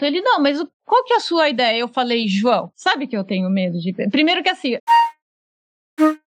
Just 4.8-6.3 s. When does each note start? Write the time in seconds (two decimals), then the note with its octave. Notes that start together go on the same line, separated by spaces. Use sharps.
4.88 A#5
5.99 D#4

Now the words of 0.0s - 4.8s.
Ele, não, mas o- qual que é a sua ideia? Eu falei, João, sabe que eu tenho medo de. Primeiro que assim.